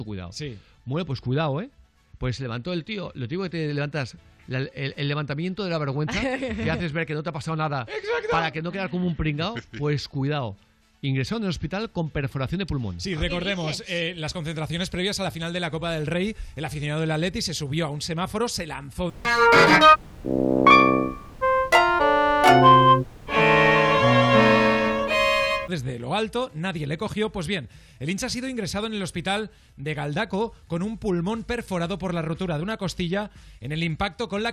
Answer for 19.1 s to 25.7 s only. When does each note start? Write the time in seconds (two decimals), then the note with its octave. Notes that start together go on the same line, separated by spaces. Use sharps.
19.25 A#3
19.37 A#4
19.52 A#2 C#3 E3
19.67 G2 D3 F3
19.81 D#4 D#5
20.26 C2
20.67 C#6 D6
21.42 C5
21.72 F4 E5 F5 A#5
22.00 D4 A4 C#5
22.44 C3 C4 F4 F#4 A4 F#5
22.62 C5 C6
23.30 D#3 A3 D4 C#5 F5 C6
24.00 B2
24.33 A3 D#4
25.09 C#5 D#5 C6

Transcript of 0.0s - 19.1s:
cuidado. Sí. Bueno, pues cuidado, ¿eh? Pues se levantó el tío. Lo tío que te levantas, la- el, el levantamiento de la vergüenza, que haces ver que no te ha pasado nada para que no quedar como un pringao, pues cuidado. Ingresó en el hospital con perforación de pulmón. Sí, recordemos, eh, las concentraciones previas a la final de la Copa del Rey, el aficionado del Atleti se subió a un semáforo, se lanzó